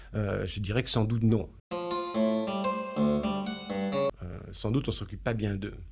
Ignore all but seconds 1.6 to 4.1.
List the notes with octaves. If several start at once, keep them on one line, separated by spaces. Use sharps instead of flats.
F3
F4
A2
G3
C5
D2
G3
F#5
G2
C#3